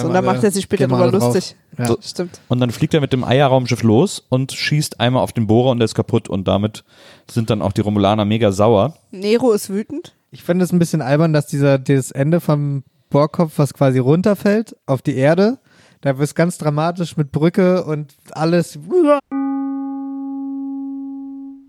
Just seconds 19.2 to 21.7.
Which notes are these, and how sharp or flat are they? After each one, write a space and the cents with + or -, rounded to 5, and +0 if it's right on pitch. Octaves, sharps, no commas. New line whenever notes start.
C#4 -25 C#6 +0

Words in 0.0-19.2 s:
dann Und da macht er sich später drüber lustig. Ja. So. Stimmt. Und dann fliegt er mit dem Eierraumschiff los und schießt einmal auf den Bohrer und der ist kaputt und damit sind dann auch die Romulaner mega sauer. Nero ist wütend. Ich finde es ein bisschen albern, dass dieser das Ende vom Bohrkopf, was quasi runterfällt auf die Erde, da wird es ganz dramatisch mit Brücke und alles